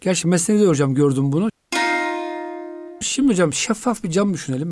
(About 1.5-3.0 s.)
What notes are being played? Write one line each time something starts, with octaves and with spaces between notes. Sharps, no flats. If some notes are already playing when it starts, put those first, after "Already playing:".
D#4 F4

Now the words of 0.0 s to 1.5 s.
Gerçi mesnevi hocam gördüm bunu.